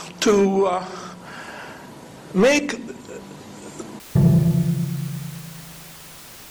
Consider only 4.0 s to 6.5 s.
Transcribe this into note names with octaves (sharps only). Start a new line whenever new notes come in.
C#3 E3 F3 G3